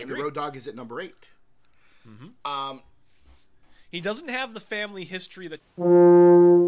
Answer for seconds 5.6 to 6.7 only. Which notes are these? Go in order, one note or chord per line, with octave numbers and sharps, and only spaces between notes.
F3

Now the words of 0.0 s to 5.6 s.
And the. Road Dog is at number eight. he doesn't have the family history that